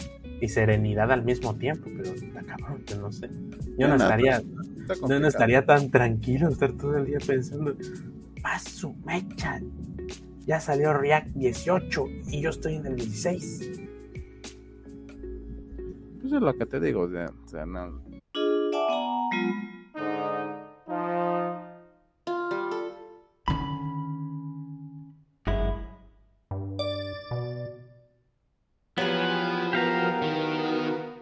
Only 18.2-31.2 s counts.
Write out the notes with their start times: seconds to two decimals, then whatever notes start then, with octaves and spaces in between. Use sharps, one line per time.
18.35 D4 F4 G#4 D#5
18.72 D5 E5 F#5 G#5 A5 D6
18.89 B3 F#5 G#5 A#5
19.31 F#3 G#3 B3 F4
19.96 G#2 D3 D#4
20.87 F3 D#4
22.27 F4
22.51 G3
22.71 A4
23.48 D3 D#3 C#4 B5
25.47 G1 F#2 G#3 E4
26.51 G2
26.79 D5
27.31 B2
28.98 E2 F3 F#3 B3 G4 B4 G#5
29.73 B3 F#4 G4 A#4 F5 A#5
30.22 D#3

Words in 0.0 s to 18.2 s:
y serenidad al mismo tiempo, pero está cabrón, que no sé. Yo no, estaría, no, estaría tan tranquilo estar todo el día pensando, a su mecha, ya salió React 18 y yo estoy en el 16. Pues es lo que te digo, o sea, no,